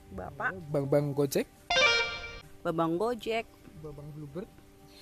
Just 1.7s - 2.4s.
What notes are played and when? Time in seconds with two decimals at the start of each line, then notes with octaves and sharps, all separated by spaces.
1.71 F5
1.76 C5
1.81 D5
1.86 A#4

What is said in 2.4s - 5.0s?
Babang Gojek. Babang Bluebird.